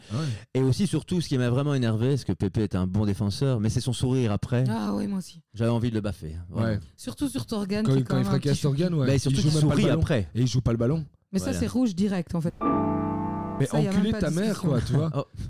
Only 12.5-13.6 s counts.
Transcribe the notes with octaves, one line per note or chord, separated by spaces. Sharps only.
G2 E3 A3 D6